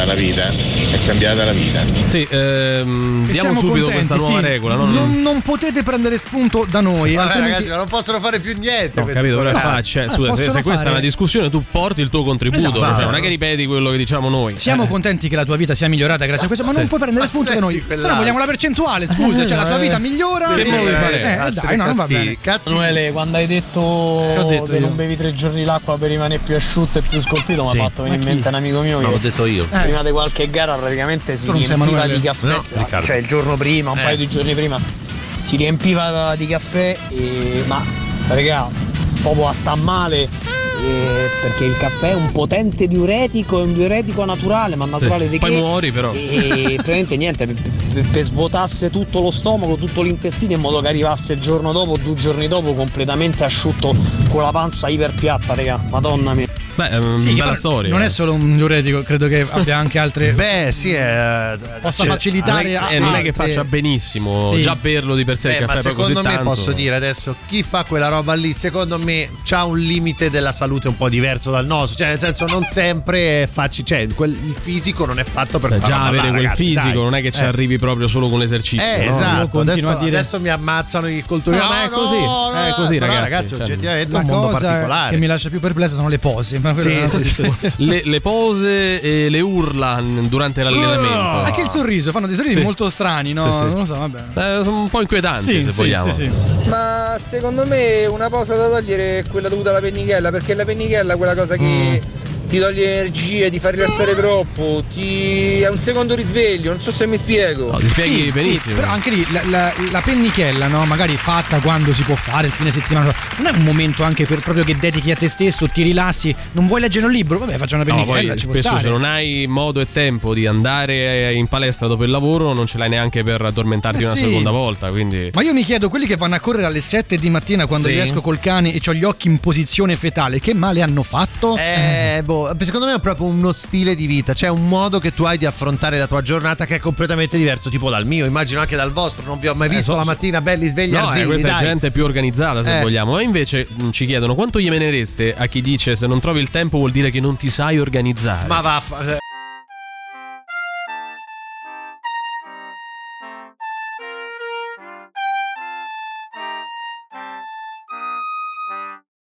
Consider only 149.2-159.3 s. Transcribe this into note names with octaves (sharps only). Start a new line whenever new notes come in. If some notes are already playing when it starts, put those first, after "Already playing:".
Already playing: A#5
C4 G4
G5
C4 G4
F5
A#3 D#4 G4 A5
A5
C4 D#4 G4
A#5
G3 C4 D#4 G4 A#5
A3 C4 G4
A5
C4 F4 A#4
A#4
G3 D4 F4
G5
C4 F4 A5
A3 D#4 G4 A#5
G3 C4 G4 A5
A#3 D4 G4 D#6
G3 D4 G4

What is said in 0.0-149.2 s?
la vita. È cambiata la vita. Sì, ehm, diamo siamo subito contenti, questa nuova sì. regola. no? Non, non potete prendere spunto da noi. Vabbè, altrimenti- ragazzi, ma non possono fare più niente. Ho questi capito, però programmi. faccia, Eh, scusa, se, se questa è una discussione tu porti il tuo contributo, Esatto. cioè, non è che ripeti quello che diciamo noi. Siamo contenti che la tua vita sia migliorata grazie a questo, ma non Sì. puoi prendere Ma spunto da noi. Se no vogliamo la percentuale, scusa, cioè la sua vita migliora. Che vuoi fare? Eh, Ah, dai, no, non va bene. Emanuele, quando hai detto, Che ho detto che io? non bevi tre giorni l'acqua per rimanere più asciutto e più scolpito, mi Sì. ha fatto venire in mente un amico mio No, che l'ho detto io. Eh. prima di qualche gara praticamente si non riempiva di caffè, No, cioè il giorno prima, un Eh. paio di giorni prima, si riempiva di caffè e ma raga, proprio a sta male eh, perché il caffè è un potente diuretico, è un diuretico naturale, ma naturale di Poi che? muori però. E praticamente niente, per, per- per svuotasse tutto lo stomaco, tutto l'intestino in modo che arrivasse il giorno dopo, due giorni dopo, completamente asciutto con la panza iperpiatta, raga. Madonna mia. Beh, è una Sì, che bella storia. Non è solo un diuretico, credo che abbia anche altre. Beh, sì, è. Possa cioè, facilitare non è, a- eh, non è che faccia benissimo Sì. già berlo di per sé Beh, il ma caffè poi secondo così me tanto. posso dire adesso chi fa quella roba lì secondo me c'ha un limite della salute un po' diverso dal nostro cioè nel senso non sempre è facile cioè quel- il fisico non è fatto per farlo già avere ballare, quel ragazzi, fisico dai. non è che ci Eh. arrivi proprio solo con l'esercizio. Eh, no? esatto, adesso, a dire- adesso mi ammazzano i cultori. No, ma è così, è così, però, ragazzi, cioè, oggettivamente è un mondo particolare. che mi lascia più perplesso sono le pose. Ma Sì, sì, le, le pose e le urla durante l'allenamento. Anche il sorriso, fanno dei sorrisi Sì. molto strani, no? Sì, sì. Non lo so, vabbè. Eh, sono un po' inquietanti Sì, se sì, vogliamo. sì, sì. Ma secondo me una posa da togliere è quella dovuta alla pennichella, perché la pennichella è quella cosa che ti toglie energie, ti fa rilassare troppo, ti è un secondo risveglio, non so se mi spiego. No, ti spieghi Sì, benissimo. sì, però anche lì la, la- la pennichella, no? Magari fatta quando si può fare il fine settimana. Non è un momento anche per proprio che dedichi a te stesso, ti rilassi, non vuoi leggere un libro? Vabbè, faccio una No, pennichella. poi ci può spesso stare. se non hai modo e tempo di andare in palestra dopo il lavoro non ce l'hai neanche per addormentarti Eh una sì. seconda volta, quindi Ma io mi chiedo, quelli che vanno a correre alle 7 di mattina quando Sì. riesco col cane e ho gli occhi in posizione fetale, che male hanno fatto? Eh, boh, secondo me è proprio uno stile di vita, cioè un modo che tu hai di affrontare la tua giornata che è completamente diverso, tipo dal mio, immagino anche dal vostro. Non vi ho mai visto so- la mattina belli svegli No, eh, arzilli, questa dai. è gente più organizzata se Eh. vogliamo. E invece mh, ci chiedono quanto gli menereste a chi dice se non trovi il tempo vuol dire che non ti sai organizzare. Ma vaffa.